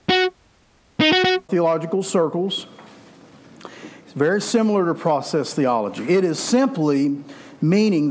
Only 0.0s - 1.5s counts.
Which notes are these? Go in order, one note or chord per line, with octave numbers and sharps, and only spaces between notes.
F#4
D#4
F#4
F#4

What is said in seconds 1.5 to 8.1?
theological circles. It's very similar to process theology. It is simply meaning